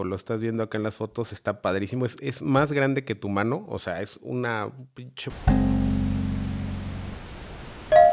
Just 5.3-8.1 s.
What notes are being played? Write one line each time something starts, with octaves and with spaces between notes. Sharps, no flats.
F#1 G#3 C4
D#5 F5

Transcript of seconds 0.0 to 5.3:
lo estás viendo acá en las fotos, está padrísimo. Es, es más grande que tu mano, o sea, es una pinche